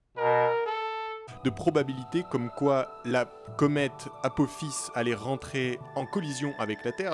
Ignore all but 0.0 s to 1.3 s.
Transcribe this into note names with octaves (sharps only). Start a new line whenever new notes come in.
B2 A#4
A4